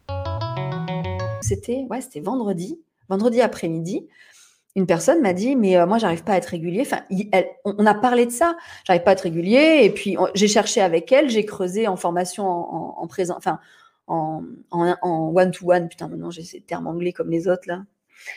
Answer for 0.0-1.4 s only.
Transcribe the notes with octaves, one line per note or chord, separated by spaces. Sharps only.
F#2 C#4
F#2 E4
A2
E4
B2
C#3 F#3
E3 F#4
E3 F#3
F#2 F#3
A2 C#5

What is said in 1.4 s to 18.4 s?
c'était ouais, c'était vendredi, vendredi après-midi. Une personne m'a dit mais euh, moi j'arrive pas à être régulier. Enfin, on, a parlé de ça. J'arrive pas à être régulier et puis j'ai cherché avec elle, j'ai creusé en formation en, en, présent, enfin en one to one. Putain, maintenant j'ai ces termes anglais comme les autres là